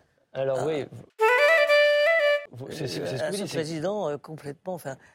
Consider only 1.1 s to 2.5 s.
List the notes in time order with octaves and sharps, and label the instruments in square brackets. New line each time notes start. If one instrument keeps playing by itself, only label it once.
[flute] A4
B4
D5
E5
D5
D5
E5
D5